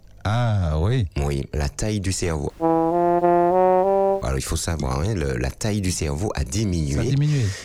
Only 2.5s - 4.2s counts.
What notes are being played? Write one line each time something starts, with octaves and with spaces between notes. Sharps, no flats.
E3
F3
F3
F#3
G3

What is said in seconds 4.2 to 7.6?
Alors, il faut savoir, hein, le- la taille du cerveau a diminué. ça a diminué.